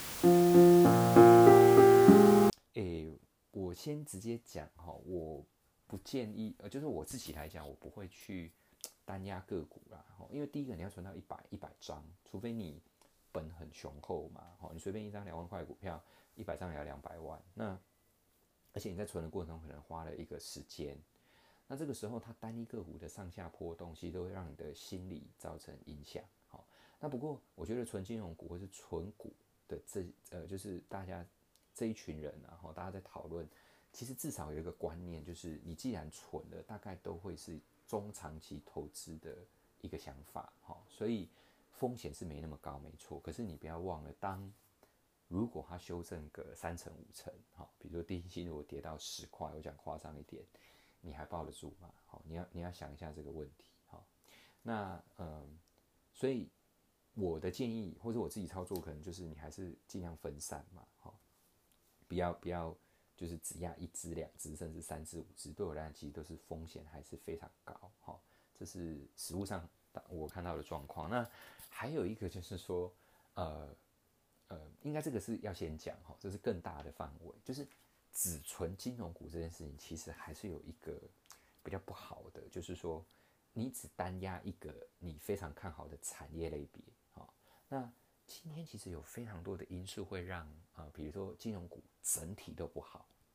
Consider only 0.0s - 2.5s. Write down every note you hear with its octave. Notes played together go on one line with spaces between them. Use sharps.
F3
F3
A#2
A#2
G4
G4
G#3